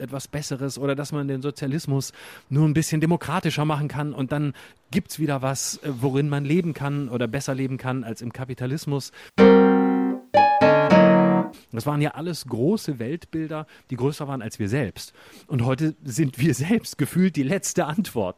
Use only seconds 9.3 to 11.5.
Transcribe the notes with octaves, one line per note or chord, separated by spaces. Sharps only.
G3 C4 F#4 A#4 C5
D5 G#5
D3 C#4 D#5 A5
D3 F#3 A#3 B3 E4 D#5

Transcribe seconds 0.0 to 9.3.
etwas Besseres, oder dass man den Sozialismus nur ein bisschen demokratischer machen kann und dann gibt's wieder was, äh, worin man leben kann oder besser leben kann als im Kapitalismus.